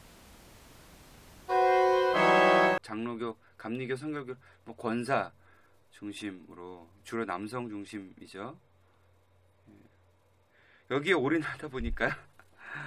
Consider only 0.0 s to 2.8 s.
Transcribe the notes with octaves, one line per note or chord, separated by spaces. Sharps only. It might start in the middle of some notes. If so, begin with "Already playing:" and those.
F#4 B4 C5
E3 F#3 G3 D#4 C#5 E5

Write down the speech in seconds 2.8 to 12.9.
장로교, 감리교, 성결교, 뭐 권사 중심으로 주로 남성 중심이죠. 예. 여기에 올인하다 보니까